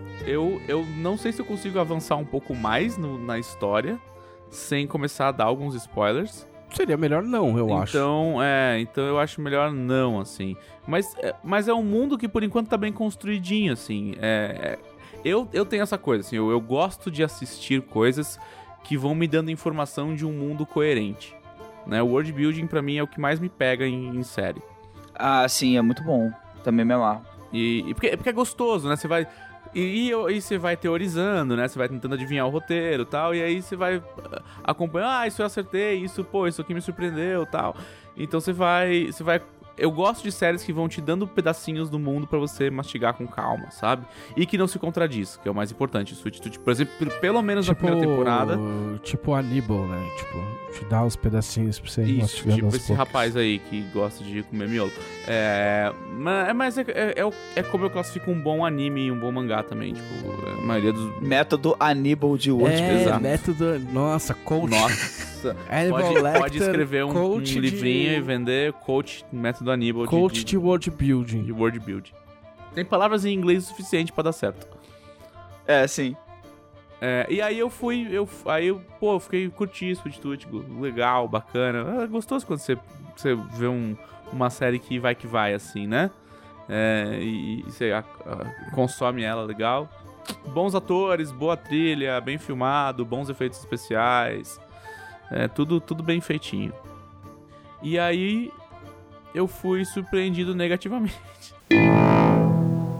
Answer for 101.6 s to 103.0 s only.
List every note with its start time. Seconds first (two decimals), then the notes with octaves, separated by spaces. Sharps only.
101.71 A1 G#2 B2 E3 E4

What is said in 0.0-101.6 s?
eu, eu não sei se eu consigo avançar um pouco mais no- na história sem começar a dar alguns spoilers. Seria melhor não, eu acho. Então, é, então eu acho melhor não, assim. Mas, é, mas é um mundo que por enquanto tá bem construidinho, assim. É, é- eu, eu tenho essa coisa, assim, eu, eu gosto de assistir coisas que vão me dando informação de um mundo coerente. Né? O world building pra mim é o que mais me pega em, em série. Ah, sim, é muito bom. Também me amarro. E, e porque, porque é gostoso, né? Você vai. E, e, você vai teorizando, né? Você vai tentando adivinhar o roteiro tal. E aí você vai ah, acompanhando, ah, isso eu acertei, isso, pô, isso aqui me surpreendeu tal. Então você vai. Você vai. Eu gosto de séries que vão te dando pedacinhos do mundo pra você mastigar com calma, sabe? E que não se contradiz, que é o mais importante. Tooth, por exemplo, pelo- menos na primeira temporada. Tipo Aníbal, né? Tipo, te dá os pedacinhos pra você ir Isso, mastigando tipo aos esse poucos. rapaz aí que gosta de comer miolo. É, mas mas é, é, é é como eu classifico um bom anime e um bom mangá também. Tipo, a maioria dos. Método Aníbal de Word. É, exato. método... Nossa, coach. Nossa! Hannibal pode, Lecter, pode escrever um, um de- livrinho e vender coach, método Aníbal de- Coach de, de world building. de word build. Tem palavras em inglês o suficiente pra dar certo. É, sim. É, e aí eu fui, eu, aí eu, pô, eu fiquei curti isso, de tipo, legal, bacana. É gostoso quando você, você vê um, uma série que vai que vai, assim, né? É, e, e você a- a- consome ela legal. Bons atores, boa trilha, bem filmado, bons efeitos especiais. É, tudo, tudo bem feitinho. E aí eu fui surpreendido negativamente.